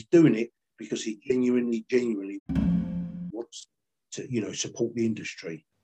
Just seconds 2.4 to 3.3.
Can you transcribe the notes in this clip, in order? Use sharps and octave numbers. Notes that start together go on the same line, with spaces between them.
C4
G#3
F3